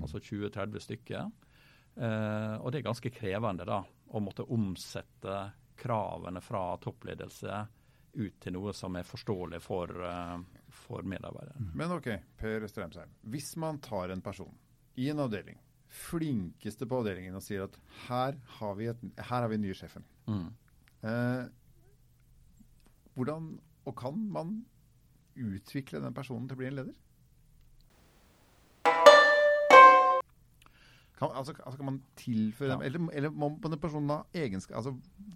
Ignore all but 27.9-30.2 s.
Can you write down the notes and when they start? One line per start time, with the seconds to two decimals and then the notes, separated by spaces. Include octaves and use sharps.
28.85 E3
29.06 D5
29.70 F#4 C5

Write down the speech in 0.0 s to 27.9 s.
altså 20-30 stykker. Eh, og det er ganske krevende da, å måtte omsette kravene fra toppledelse ut til noe som er forståelig for, uh, for medarbeidere. Mm. Men OK, Per Strømsheim. Hvis man tar en person i en avdeling, flinkeste på avdelingen, og sier at her har vi, et, her har vi nye sjefen. Mm. Eh, hvordan og kan man utvikle den personen til å bli en leder?